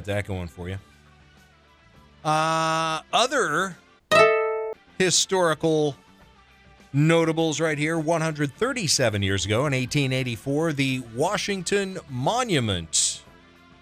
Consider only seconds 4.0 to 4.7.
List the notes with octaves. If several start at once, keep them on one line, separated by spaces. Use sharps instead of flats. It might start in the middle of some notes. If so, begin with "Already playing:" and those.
A4 D#5 E5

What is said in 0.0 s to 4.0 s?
that going for you. Uh, other